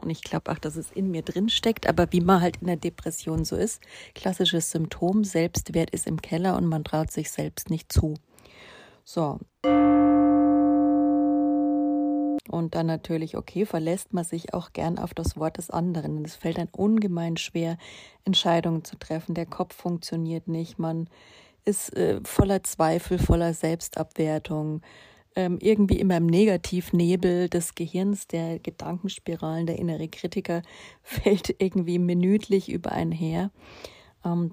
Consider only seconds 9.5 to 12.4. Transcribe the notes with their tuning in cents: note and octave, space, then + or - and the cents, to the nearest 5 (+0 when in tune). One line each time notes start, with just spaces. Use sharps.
D4 +0 C5 -5 F5 +0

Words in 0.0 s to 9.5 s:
Und ich glaube auch, dass es in mir drin steckt. Aber wie man halt in der Depression so ist, klassisches Symptom, Selbstwert ist im Keller und man traut sich selbst nicht zu. So,